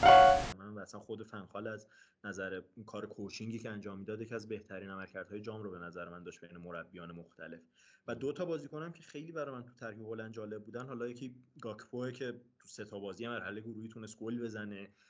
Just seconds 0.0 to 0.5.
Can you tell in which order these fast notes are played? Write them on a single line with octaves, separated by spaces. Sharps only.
F5 F#5 C#5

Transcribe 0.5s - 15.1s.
من و اصلا خود فنخال از نظر کار کوچینگی که انجام می‌داد یکی از بهترین عملکردهای جام رو به نظر من داشت بین مربیان مختلف. و دو تا بازیکنم که خیلی برای من تو ترکیب هلند جالب بودن حالا یکی گاکپو که تو سه تا بازی مرحله گروهی تونست گل بزنه.